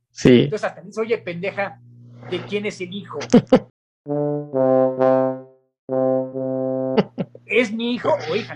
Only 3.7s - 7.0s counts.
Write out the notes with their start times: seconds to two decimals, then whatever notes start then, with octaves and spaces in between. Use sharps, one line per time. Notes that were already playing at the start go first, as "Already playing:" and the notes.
4.08 D3
4.54 C3
4.98 C3
5.89 C3
6.34 C3